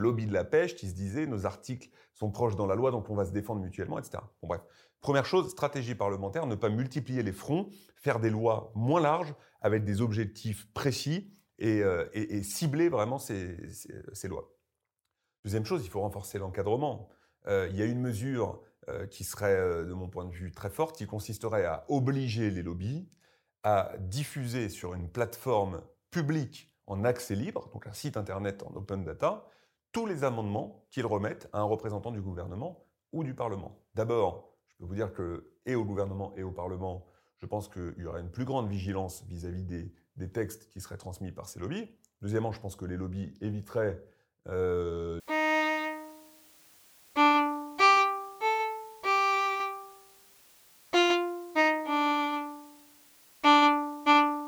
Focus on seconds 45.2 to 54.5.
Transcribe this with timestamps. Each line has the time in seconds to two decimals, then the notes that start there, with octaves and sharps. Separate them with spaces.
45.28 D#4
47.16 D4
47.79 G4
48.42 A4
49.04 G4
50.93 F4
51.55 D#4
51.87 D4
53.44 D4
54.06 D4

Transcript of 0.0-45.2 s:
lobby de la pêche, qui se disait nos articles sont proches dans la loi, donc on va se défendre mutuellement, etc. Bon, bref. Première chose, stratégie parlementaire, ne pas multiplier les fronts, faire des lois moins larges, avec des objectifs précis et, euh, cibler vraiment ces, ces, lois. Deuxième chose, il faut renforcer l'encadrement. Euh, il y a une mesure euh, qui serait, euh, de mon point de vue, très forte, qui consisterait à obliger les lobbies à diffuser sur une plateforme publique en accès libre, donc un site internet en open data, tous les amendements qu'ils remettent à un représentant du gouvernement ou du Parlement. D'abord, je peux vous dire que, et au gouvernement et au Parlement, je pense qu'il y aurait une plus grande vigilance vis-à-vis des, des, textes qui seraient transmis par ces lobbies. Deuxièmement, je pense que les lobbies éviteraient euh,